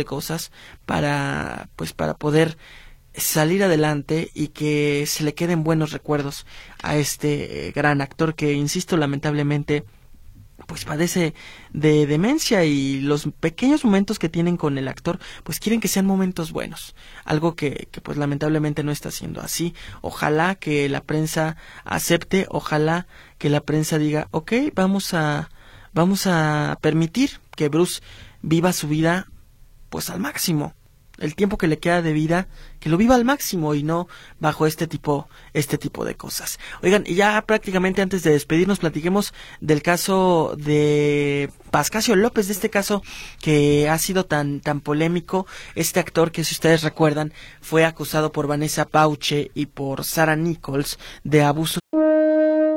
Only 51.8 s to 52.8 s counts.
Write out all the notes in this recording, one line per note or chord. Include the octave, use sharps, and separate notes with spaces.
D#4